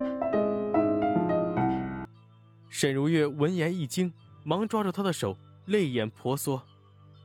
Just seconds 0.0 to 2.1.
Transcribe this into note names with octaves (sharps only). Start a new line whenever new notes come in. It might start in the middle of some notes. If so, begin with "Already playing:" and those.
Already playing: C4 D5
E5
G#3 D#5
G#2 E5
F5
F3
D#5
C2 F#5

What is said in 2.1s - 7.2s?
沈如月闻言一惊，忙抓住他的手，泪眼婆娑。